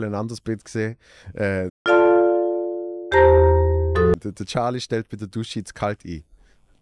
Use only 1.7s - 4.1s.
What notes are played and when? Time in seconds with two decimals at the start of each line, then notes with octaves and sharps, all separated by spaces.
1.86 F4 A4 D5 F5 A5 C6
3.12 E2 G4 C5 A5 A#5 A#6
3.95 G#2 F3 F#4 A4 D#6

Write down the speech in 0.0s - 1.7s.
ein anderes Bild gesehen, äh,